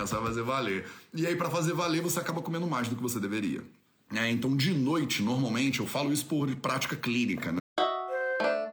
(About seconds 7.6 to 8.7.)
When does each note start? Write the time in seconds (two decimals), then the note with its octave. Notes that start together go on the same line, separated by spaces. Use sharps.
7.78 F#4 D#5 E5
8.09 C5
8.40 A3 D4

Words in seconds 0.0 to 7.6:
Você vai fazer valer. E aí, para fazer valer, você acaba comendo mais do que você deveria. É, então, de noite, normalmente, eu falo isso por prática clínica, né?